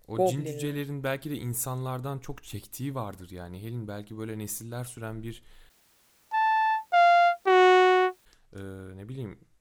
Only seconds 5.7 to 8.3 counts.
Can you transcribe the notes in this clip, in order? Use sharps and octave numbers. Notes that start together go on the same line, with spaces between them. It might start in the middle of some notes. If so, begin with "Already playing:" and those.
A5
F5
F#4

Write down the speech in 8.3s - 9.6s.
e, ne bileyim